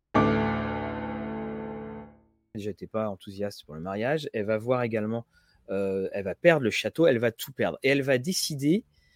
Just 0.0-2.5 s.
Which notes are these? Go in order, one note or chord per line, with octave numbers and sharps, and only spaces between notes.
A1 D2 A3 D6